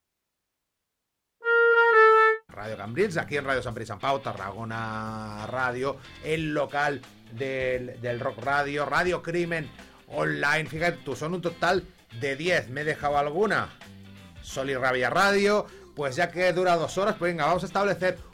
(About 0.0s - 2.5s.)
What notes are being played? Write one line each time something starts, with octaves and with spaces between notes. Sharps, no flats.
A#4
A#4
A4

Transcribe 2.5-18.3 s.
Radio Cambrils, aquí en Radio San y San Pau, Tarragona Radio, el local del, del Rock Radio, Radio Crimen Online, fíjate tú, son un total de 10. ¿Me he dejado alguna? Sol y Rabia Radio, pues ya que dura dos horas, pues venga, vamos a establecer